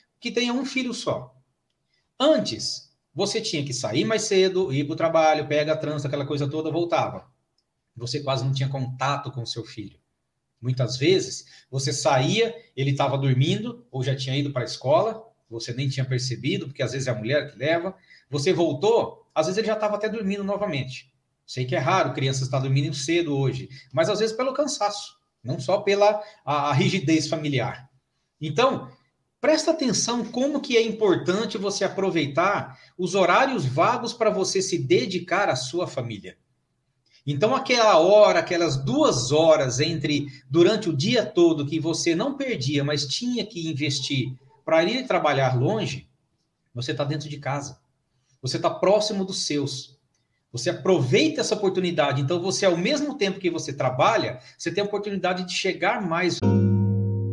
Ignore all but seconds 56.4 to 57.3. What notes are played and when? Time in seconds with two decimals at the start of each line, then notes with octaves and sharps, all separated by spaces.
56.42 G#2 G3 C4 F4 A#4